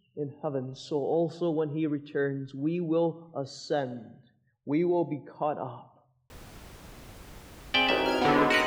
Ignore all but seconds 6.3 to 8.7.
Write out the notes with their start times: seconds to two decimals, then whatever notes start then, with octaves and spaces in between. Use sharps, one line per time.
7.74 C4 G#4 D5 E5 G5
7.89 A1 F#3 D#4 E5
8.06 F6 G#6
8.21 D3 B3
8.36 G#3
8.50 F#4 A#4 B4 F#5 F#6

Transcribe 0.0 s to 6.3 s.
in heaven, so also when he returns, we will ascend. We will be caught up